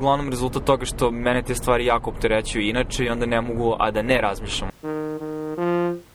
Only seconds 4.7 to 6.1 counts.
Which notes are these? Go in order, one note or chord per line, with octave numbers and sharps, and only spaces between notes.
D#3
D#3
F3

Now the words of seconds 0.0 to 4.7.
uglavnom rezultat toga što mene te stvari jako opterećuju inače i onda ne mogu, a da ne razmišljam